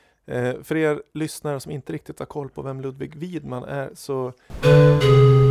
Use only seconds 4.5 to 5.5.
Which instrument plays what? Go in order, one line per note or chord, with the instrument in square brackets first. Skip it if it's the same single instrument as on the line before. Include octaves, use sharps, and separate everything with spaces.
[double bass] D3 [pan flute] B4
[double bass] C3 [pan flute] G#4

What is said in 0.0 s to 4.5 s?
Eh, för er lyssnare som inte riktigt har koll på vem Ludvig Widman är så